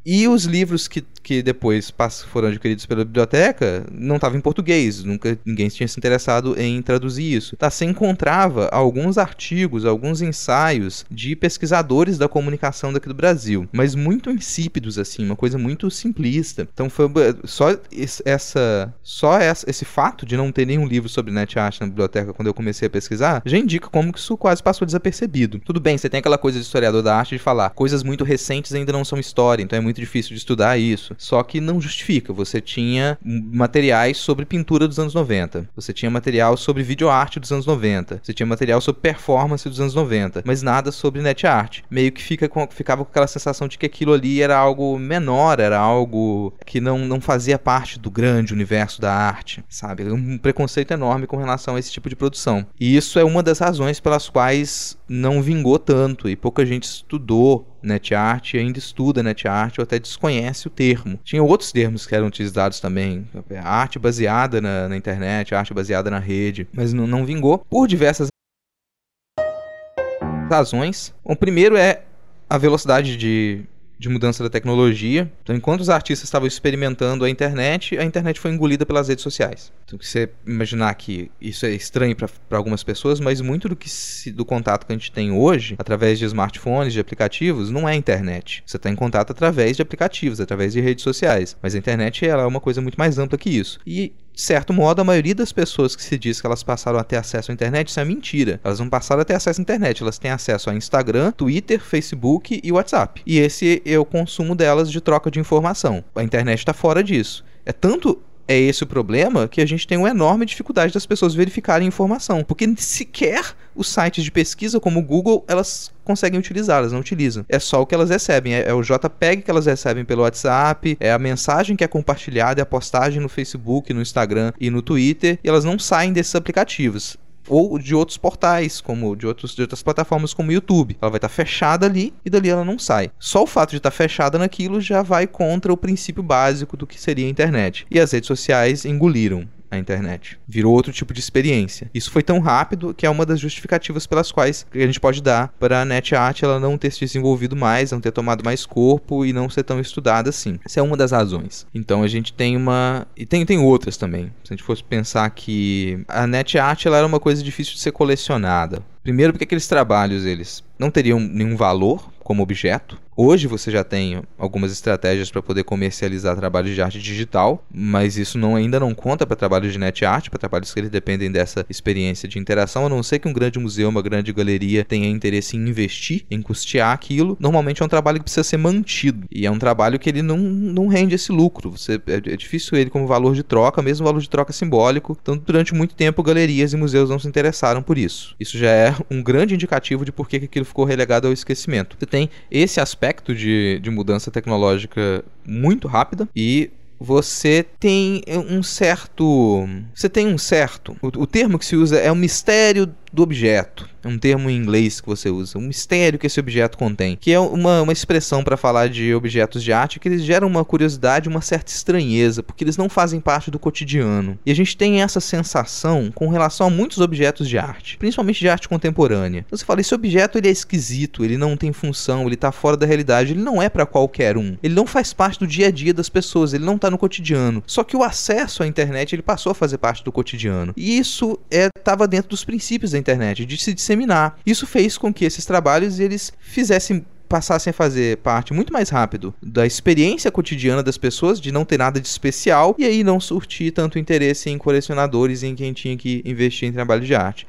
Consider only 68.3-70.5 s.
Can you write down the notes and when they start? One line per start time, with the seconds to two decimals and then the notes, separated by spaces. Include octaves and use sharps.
69.38 D#5
69.98 C5
70.21 D#2